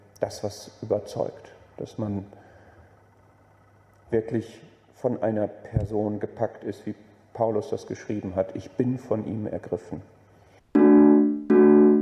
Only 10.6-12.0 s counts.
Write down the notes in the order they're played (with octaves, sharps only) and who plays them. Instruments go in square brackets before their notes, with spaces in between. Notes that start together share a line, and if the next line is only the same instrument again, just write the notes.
[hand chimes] A3 D4 F#4
A3 D4 F#4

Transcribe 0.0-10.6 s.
das, was überzeugt. Dass man wirklich von einer Person gepackt ist, wie Paulus das geschrieben hat. Ich bin von ihm ergriffen.